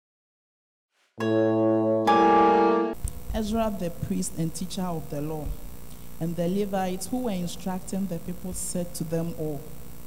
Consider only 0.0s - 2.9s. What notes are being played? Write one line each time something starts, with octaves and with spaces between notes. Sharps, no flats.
A2 E4 C#5
G3 A3 A#3 G#5 D6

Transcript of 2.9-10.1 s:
Ezra the priest and teacher of the law, and the Levites who were instructing the people said to them all,